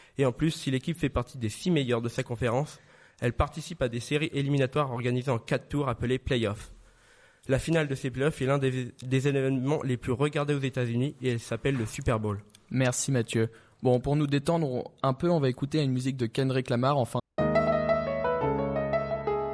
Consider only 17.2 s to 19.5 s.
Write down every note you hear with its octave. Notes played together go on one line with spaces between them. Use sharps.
D#2 D#3 G#3 D#5
E5
E5
D#5
E5
C#5
B4
C#2 C#3 G#3 A4
C#5
D#5
E5
E5
G#4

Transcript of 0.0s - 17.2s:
Et en plus, si l'équipe fait partie des 6 meilleurs de sa conférence, elle participe à des séries éliminatoires organisées en 4 tours appelées playoffs. La finale de ces playoffs est l'un des, des événements les plus regardés aux États-Unis et elle s'appelle le Super Bowl. Merci Mathieu. Bon, pour nous détendre un peu, on va écouter une musique de Kendrick Lamar, enfin